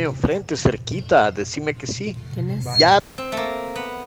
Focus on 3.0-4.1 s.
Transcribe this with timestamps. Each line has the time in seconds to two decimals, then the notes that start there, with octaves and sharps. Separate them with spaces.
3.18 C4
3.32 A3 A#3
3.76 B3